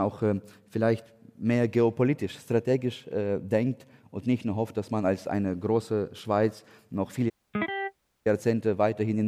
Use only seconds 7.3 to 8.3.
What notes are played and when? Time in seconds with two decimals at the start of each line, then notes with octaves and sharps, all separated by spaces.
7.55 G#3
7.62 E4
7.68 G4